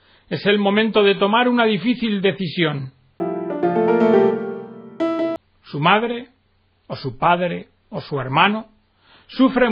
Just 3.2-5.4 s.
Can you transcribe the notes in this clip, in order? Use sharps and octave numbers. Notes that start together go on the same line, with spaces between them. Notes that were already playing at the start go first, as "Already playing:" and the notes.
Already playing: F3 G3 E4 F4 G4
D4
F3 F4
A3 A4
A#3 A#4
A3 A4
G3 G4
E4
E4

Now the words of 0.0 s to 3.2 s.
es el momento de tomar una difícil decisión.